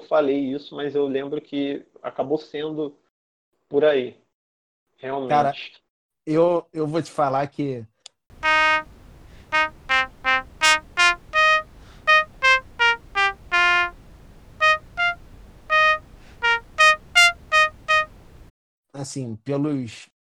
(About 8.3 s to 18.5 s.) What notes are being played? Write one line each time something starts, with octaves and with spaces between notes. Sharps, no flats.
D#4
D#4
C4
C4
D#4
F4
D#5
D#5
C5
A#4
G4
F4
D#5
F5
D#5
A#4
D#5
F5
D#5
D#5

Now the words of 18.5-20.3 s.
assim, pelos,